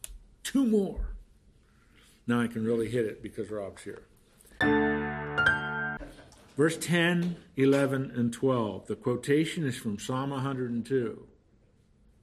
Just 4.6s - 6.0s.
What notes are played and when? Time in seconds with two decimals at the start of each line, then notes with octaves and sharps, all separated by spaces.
4.61 D2 D3 A3 A6
5.38 F6
5.46 G6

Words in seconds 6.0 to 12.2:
Verse 10, 11, and 12. The quotation is from Psalm 102.